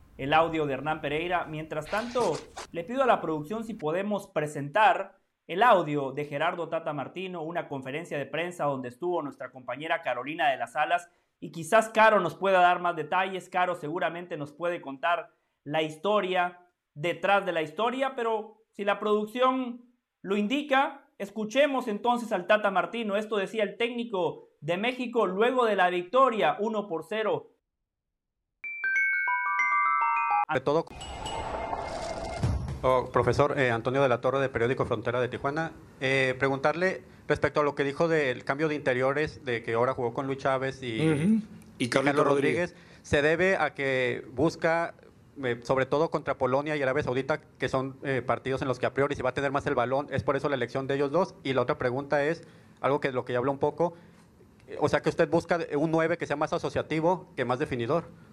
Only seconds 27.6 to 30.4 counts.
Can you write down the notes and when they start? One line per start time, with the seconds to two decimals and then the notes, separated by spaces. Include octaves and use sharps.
28.64 D7
28.84 G6
28.96 C#7
29.13 F#6
29.28 B5
29.46 D6
29.59 C7
29.72 D6
29.86 E6
30.01 A#5
30.16 D#7
30.31 G#5